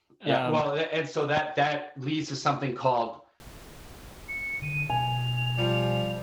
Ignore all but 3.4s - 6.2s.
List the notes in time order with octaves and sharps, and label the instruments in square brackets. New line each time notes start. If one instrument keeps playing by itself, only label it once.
[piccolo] C#7
[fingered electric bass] D3 [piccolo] D#7
[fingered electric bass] B2 [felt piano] G#5 [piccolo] F7
[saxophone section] F3 G3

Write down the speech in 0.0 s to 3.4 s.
Yeah, um, well, and so that that leads to something called